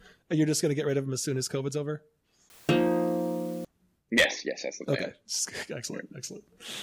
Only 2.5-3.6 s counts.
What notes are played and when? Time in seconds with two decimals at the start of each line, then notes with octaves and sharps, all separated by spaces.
2.69 F3 A#3 D#4